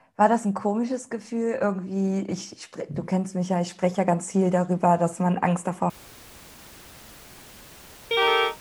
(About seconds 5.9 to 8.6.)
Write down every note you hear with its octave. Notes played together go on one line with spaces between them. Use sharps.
D#4 G4 A4 A#4